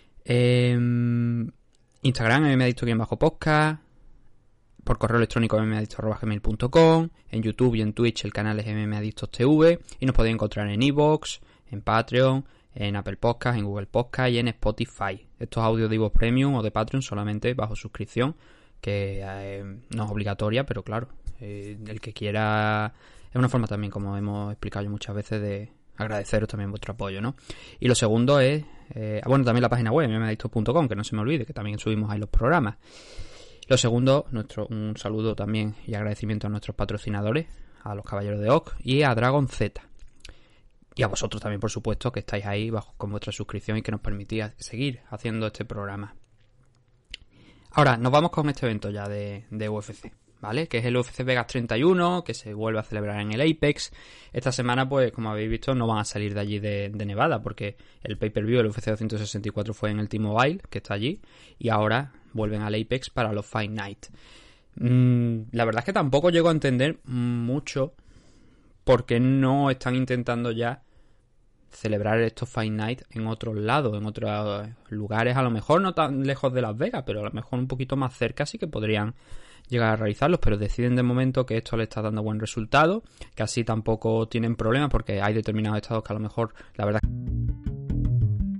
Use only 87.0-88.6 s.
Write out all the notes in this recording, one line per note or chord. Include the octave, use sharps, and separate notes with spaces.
B2
A#1
D4
C#3
E1
B2
G#2
G3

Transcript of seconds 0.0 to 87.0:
Em, Instagram, mmadicto-podcast. Por correo electrónico, mmadicto.gmail.com. En YouTube y en Twitch el canal es mmadictostv. Y nos podéis encontrar en Evox, en Patreon, en Apple Podcast, en Google Podcast y en Spotify. Estos audios de Evox Premium o de Patreon solamente bajo suscripción, que eh, no es obligatoria, pero claro, eh, el que quiera... Es una forma también, como hemos explicado yo muchas veces, de agradeceros también vuestro apoyo, ¿no? Y lo segundo es, eh, bueno, también la página web, mmadicto.com, que no se me olvide, que también subimos ahí los programas. Lo segundo, nuestro, un saludo también y agradecimiento a nuestros patrocinadores, a los Caballeros de Oc y a Dragon Z. Y a vosotros también, por supuesto, que estáis ahí bajo con vuestra suscripción y que nos permitís seguir haciendo este programa. Ahora, nos vamos con este evento ya de, de UFC, ¿vale? Que es el UFC Vegas 31, que se vuelve a celebrar en el Apex. Esta semana, pues, como habéis visto, no van a salir de allí de, Nevada, porque el pay-per-view del UFC 264 fue en el T-Mobile, que está allí, y ahora vuelven al Apex para los Fight Night. Mm, la verdad es que tampoco llego a entender mucho por qué no están intentando ya celebrar estos Fight Night en otros lados, en otros lugares, a lo mejor no tan lejos de Las Vegas, pero a lo mejor un poquito más cerca sí que podrían llegar a realizarlos, pero deciden de momento que esto le está dando buen resultado, que así tampoco tienen problemas porque hay determinados estados que a lo mejor, la verdad